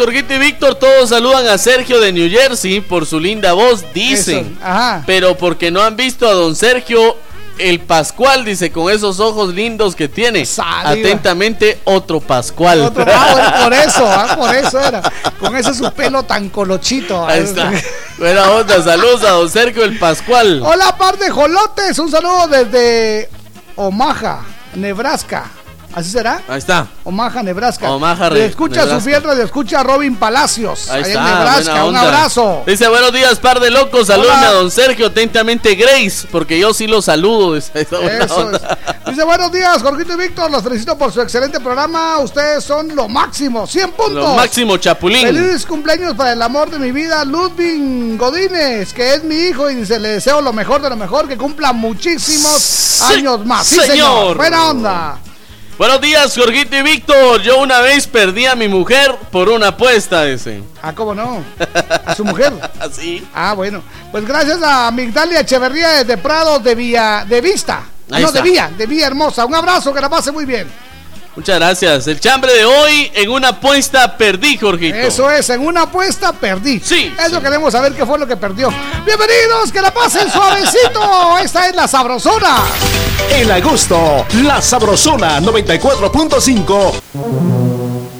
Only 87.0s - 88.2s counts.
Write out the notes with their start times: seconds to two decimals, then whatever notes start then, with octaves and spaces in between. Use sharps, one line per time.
87.14 C#3
87.23 A#3
87.31 C3
87.40 F3
87.49 B2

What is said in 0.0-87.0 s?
Jorgito y Víctor. Todos saludan a Sergio de New Jersey por su linda voz, dicen. Eso, ajá. Pero porque no han visto a don Sergio el Pascual, dice, con esos ojos lindos que tiene. Saliva. Atentamente, otro Pascual. Otro, ah, por eso, ah, por eso era. Con ese su pelo tan colochito. ah. Ahí está. Buena onda, saludos a don Sergio el Pascual. Hola, par de jolotes. Un saludo desde Omaha, Nebraska. ¿Así será? Ahí está. Omaha, Nebraska. Omaha, Le escucha Nebraska. su fiel radio, escucha a Robin Palacios. Ahí está, en Nebraska. Un abrazo. Dice, buenos días, par de locos. Saluden a don Sergio, atentamente Grace, porque yo sí lo saludo. Dice, Eso es. Buenos días, Jorgito y Víctor. Los felicito por su excelente programa. Ustedes son lo máximo. 100 puntos. Lo máximo, Chapulín. Feliz cumpleaños para el amor de mi vida, Ludwig Godínez, que es mi hijo y dice, le deseo lo mejor de lo mejor, que cumpla muchísimos Sí, años más. Sí, señor. Buena onda. Buenos días, Jorgito y Víctor. Yo una vez perdí a mi mujer por una apuesta, dice. Ah, ¿cómo no? A su mujer. Así. Ah, bueno. Pues gracias a Migdalia Echeverría desde Prado de Vía de Vista. Ahí no, está. de Vía, de Vía Hermosa. Un abrazo, que la pase muy bien. Muchas gracias. El chambre de hoy en una apuesta perdí, Jorgito. Eso es, en una apuesta perdí. Sí. Eso queremos saber qué fue lo que perdió. Bienvenidos, que la pasen suavecito. Esta es la sabrosona. En agosto, la Sabrosona 94.5